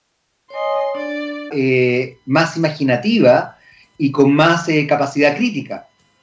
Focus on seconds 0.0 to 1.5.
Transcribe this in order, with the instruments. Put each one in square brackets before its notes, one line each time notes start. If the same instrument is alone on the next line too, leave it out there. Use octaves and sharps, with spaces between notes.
[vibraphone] C#5 G#5 [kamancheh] D#5 C6
[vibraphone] D4 [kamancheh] D5